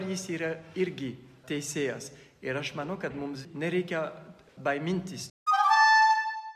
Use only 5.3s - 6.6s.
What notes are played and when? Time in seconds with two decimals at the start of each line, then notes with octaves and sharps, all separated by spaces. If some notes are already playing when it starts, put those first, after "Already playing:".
5.47 D#6
5.53 G5
5.58 G#5
5.64 D6
5.69 A5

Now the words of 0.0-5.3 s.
jis yra irgi teisėjas. Ir aš manau, kad mums nereikia baimintis